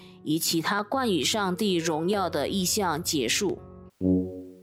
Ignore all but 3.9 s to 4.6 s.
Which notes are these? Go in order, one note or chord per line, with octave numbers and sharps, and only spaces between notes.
F#2